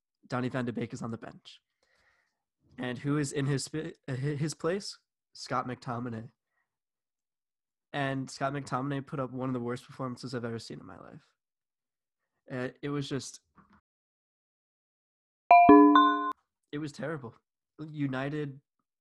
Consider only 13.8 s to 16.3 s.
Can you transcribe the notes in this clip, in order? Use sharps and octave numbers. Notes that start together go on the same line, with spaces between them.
F5
D4
C6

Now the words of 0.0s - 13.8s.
Donny van de Beek is on the bench. And who is in his uh, his place? Scott McTominay. And Scott McTominay put up one of the worst performances I've ever seen in my life. Uh, it was just,